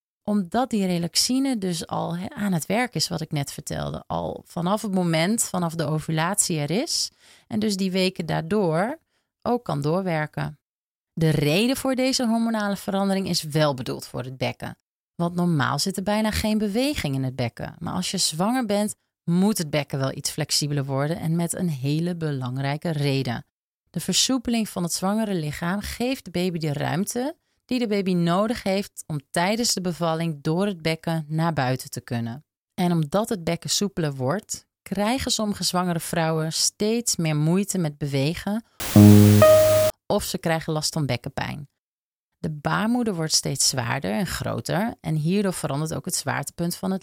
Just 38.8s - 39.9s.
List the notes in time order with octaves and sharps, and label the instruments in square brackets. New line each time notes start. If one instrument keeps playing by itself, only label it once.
[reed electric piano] G#2
D#5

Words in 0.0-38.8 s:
omdat die relaxine dus al aan het werk is, wat ik net vertelde. Al vanaf het moment, vanaf de ovulatie er is. En dus die weken daardoor ook kan doorwerken. De reden voor deze hormonale verandering is wel bedoeld voor het bekken. Want normaal zit er bijna geen beweging in het bekken. Maar als je zwanger bent, moet het bekken wel iets flexibeler worden en met een hele belangrijke reden. De versoepeling van het zwangere lichaam geeft de baby de ruimte die de baby nodig heeft om tijdens de bevalling door het bekken naar buiten te kunnen. En omdat het bekken soepeler wordt, krijgen sommige zwangere vrouwen steeds meer moeite met bewegen